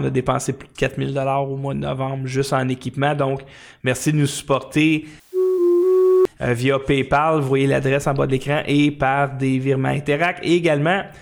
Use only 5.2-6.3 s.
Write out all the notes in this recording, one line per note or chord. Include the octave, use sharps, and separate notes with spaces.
F#4
F4
F#4